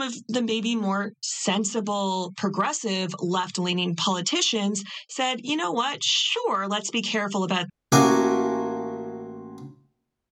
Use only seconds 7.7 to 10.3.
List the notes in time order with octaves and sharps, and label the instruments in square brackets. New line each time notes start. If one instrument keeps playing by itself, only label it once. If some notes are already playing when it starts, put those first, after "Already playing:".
[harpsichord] A1 A#3 F#4 A#4 G#5 D6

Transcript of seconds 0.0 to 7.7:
of the maybe more sensible, progressive, left leaning politicians said, you know what? Sure, let's be careful about